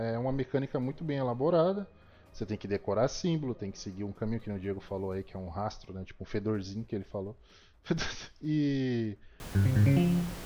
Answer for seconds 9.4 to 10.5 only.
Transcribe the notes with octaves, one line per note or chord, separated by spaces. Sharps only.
G2
C3
G#2
C#3
F3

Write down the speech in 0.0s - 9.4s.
é, é uma mecânica muito bem elaborada. Você tem que decorar símbolo, tem que seguir um caminho que o Diego falou aí, que é um rastro, né? Tipo um fedorzinho que ele falou. e